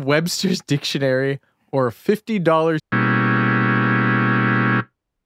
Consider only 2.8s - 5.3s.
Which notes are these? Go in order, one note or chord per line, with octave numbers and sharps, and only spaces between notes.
B2 G3 A#3 C#4 E4 G#4